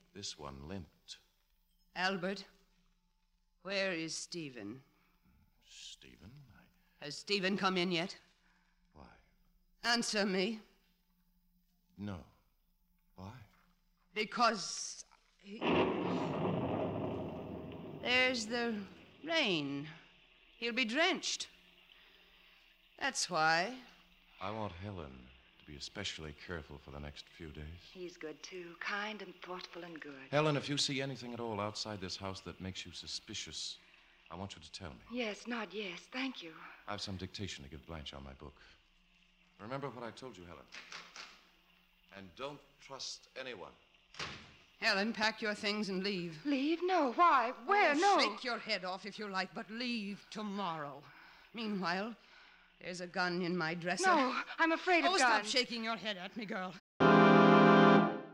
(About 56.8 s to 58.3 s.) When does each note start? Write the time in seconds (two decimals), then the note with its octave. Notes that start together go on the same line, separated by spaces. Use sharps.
57.00 E3 G#3 C4 D4 F4 G4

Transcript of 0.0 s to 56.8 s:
This one limped. Albert, where is Stephen? Stephen? I... Has Stephen come in yet? Why? Answer me. No. Why? Because. He... There's the rain. He'll be drenched. That's why. I want Helen to be especially careful for the next few days. He's good, too. Kind and thoughtful and good. Helen, if you see anything at all outside this house that makes you suspicious, I want you to tell me. Yes, nod yes. Thank you. I have some dictation to give Blanche on my book. Remember what I told you, Helen. And don't trust anyone. Helen, pack your things and leave. Leave? No. Why? Where? Oh, no. Shake your head off if you like, but leave tomorrow. Meanwhile, there's a gun in my dresser. No, I'm afraid of oh, guns. stop shaking your head at me, girl.